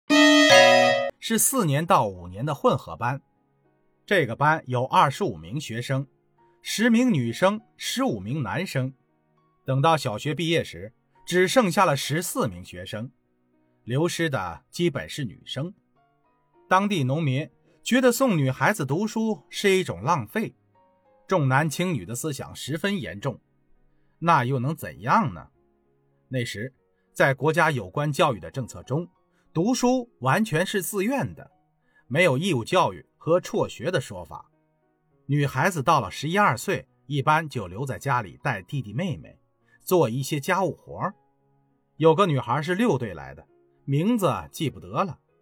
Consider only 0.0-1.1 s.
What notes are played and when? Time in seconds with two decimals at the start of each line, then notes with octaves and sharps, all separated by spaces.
0.10 D4 D#5 E5
0.50 B2 C#5 F5 F#5 B5 F7